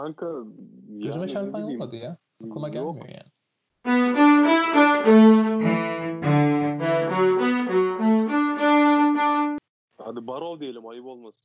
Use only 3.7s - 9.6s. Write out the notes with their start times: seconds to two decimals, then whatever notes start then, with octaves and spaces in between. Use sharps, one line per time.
3.85 B3
4.15 D4
4.45 E4
4.74 D4
5.03 A3
5.62 E3
6.21 D3
6.80 E3
7.09 F#3
7.39 B3
7.68 F#3
7.98 A3
8.27 D4
8.57 D4
9.16 D4